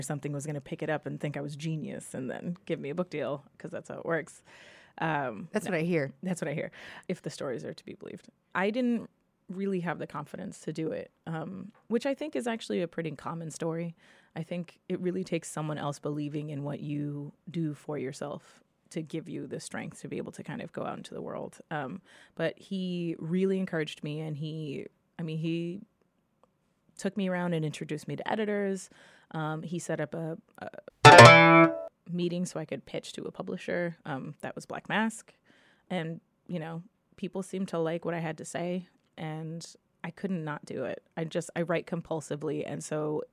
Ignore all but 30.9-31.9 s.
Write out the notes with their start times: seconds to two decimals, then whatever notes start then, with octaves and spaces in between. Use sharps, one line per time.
31.05 D3
31.12 F3
31.18 A#2
31.25 E3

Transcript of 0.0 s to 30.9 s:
something was going to pick it up and think I was genius and then give me a book deal because that's how it works. Um, that's what i hear that's what I hear, if the stories are to be believed. I didn't really have the confidence to do it, um, which I think is actually a pretty common story. I think it really takes someone else believing in what you do for yourself to give you the strength to be able to kind of go out into the world. Um, but he really encouraged me, and he, I mean, he took me around and introduced me to editors. Um, he set up a, a